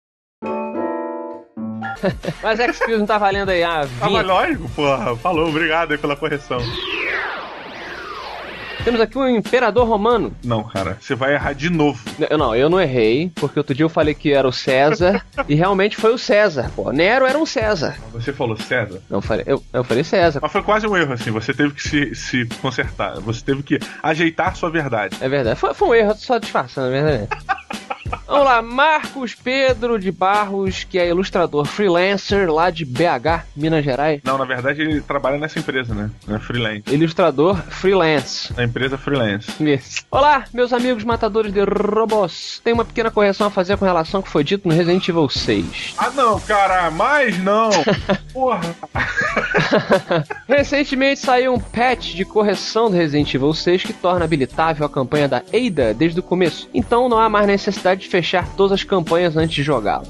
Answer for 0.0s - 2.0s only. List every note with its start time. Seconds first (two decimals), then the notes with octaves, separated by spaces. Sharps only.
0.42 A3 F#4 D5 D#7
0.73 B3 D4 E4 F4 A#4
1.57 A2
1.82 G5 F6 G#6